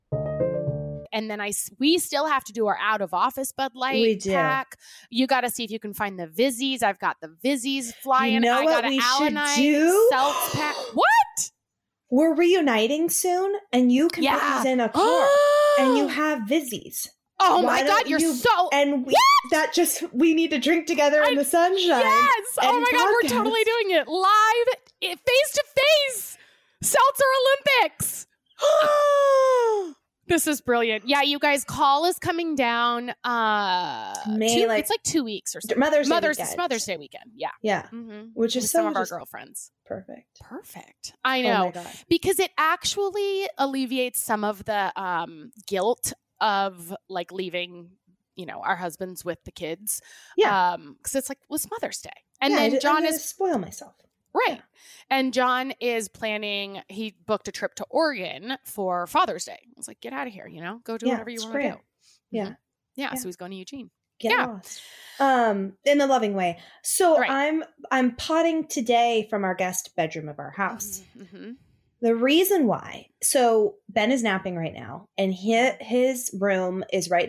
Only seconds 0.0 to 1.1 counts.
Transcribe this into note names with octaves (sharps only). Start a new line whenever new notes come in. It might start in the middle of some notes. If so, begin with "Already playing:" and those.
D2 D#5
D#5
D3 F3 C5
D5
D2